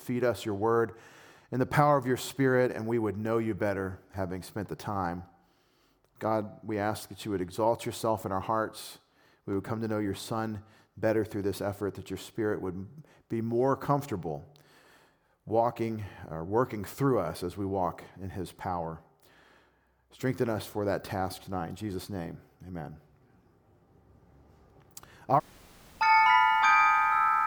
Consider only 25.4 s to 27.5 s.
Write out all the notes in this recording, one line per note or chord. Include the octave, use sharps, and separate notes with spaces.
A5 D#6 F6 A6 C#7
B5 F6 B6
G#5 C#6 D#6 G6 G#6 D7
E6